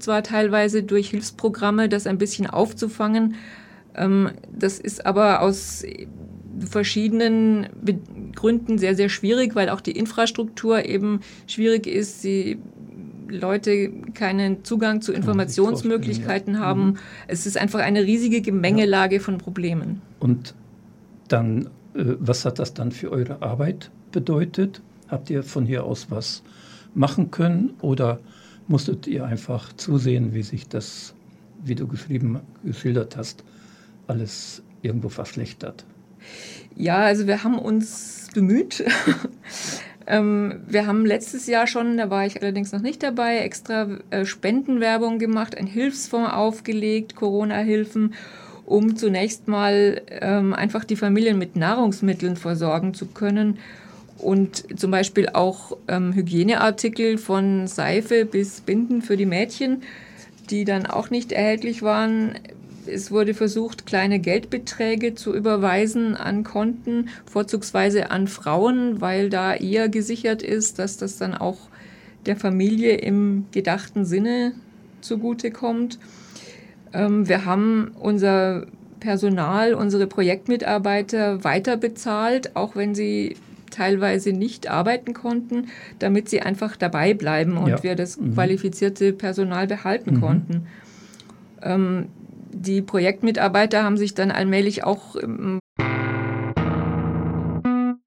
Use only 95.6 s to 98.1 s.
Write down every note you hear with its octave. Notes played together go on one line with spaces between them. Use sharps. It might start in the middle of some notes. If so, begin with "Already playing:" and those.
A2 C3
E2 A2 D#3
B3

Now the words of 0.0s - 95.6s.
zwar teilweise durch Hilfsprogramme, das ein bisschen aufzufangen. Ähm, das ist aber aus verschiedenen Gründen sehr, sehr schwierig, weil auch die Infrastruktur eben schwierig ist. Die Leute keinen Zugang zu Informationsmöglichkeiten haben. Mhm. Es ist einfach eine riesige Gemengelage von Problemen. Und dann, äh, was hat das dann für eure Arbeit bedeutet? Habt ihr von hier aus was machen können oder musstet ihr einfach zusehen, wie sich das, wie du geschrieben, geschildert hast, alles irgendwo verschlechtert? Ja, also wir haben uns bemüht. ähm, wir haben letztes Jahr schon, da war ich allerdings noch nicht dabei, extra äh, Spendenwerbung gemacht, ein Hilfsfonds aufgelegt, Corona-Hilfen, um zunächst mal ähm, einfach die Familien mit Nahrungsmitteln versorgen zu können und zum Beispiel auch ähm, Hygieneartikel von Seife bis Binden für die Mädchen, die dann auch nicht erhältlich waren, es wurde versucht, kleine Geldbeträge zu überweisen an Konten, vorzugsweise an Frauen, weil da eher gesichert ist, dass das dann auch der Familie im gedachten Sinne zugutekommt. Ähm, wir haben unser Personal, unsere Projektmitarbeiter weiter bezahlt, auch wenn sie teilweise nicht arbeiten konnten, damit sie einfach dabei bleiben und ja. wir das mhm. qualifizierte Personal behalten mhm. konnten. Ähm, die Projektmitarbeiter haben sich dann allmählich auch ähm,